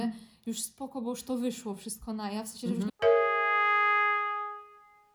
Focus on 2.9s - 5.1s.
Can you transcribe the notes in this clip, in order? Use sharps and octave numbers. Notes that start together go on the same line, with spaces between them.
G#4 A#4 C#5 E5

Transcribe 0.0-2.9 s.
że już spoko, bo już to wyszło wszystko na jaw, w sensie, że już Mhm.